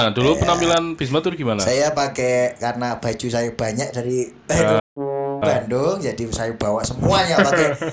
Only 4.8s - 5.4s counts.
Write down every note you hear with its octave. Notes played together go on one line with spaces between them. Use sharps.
C#3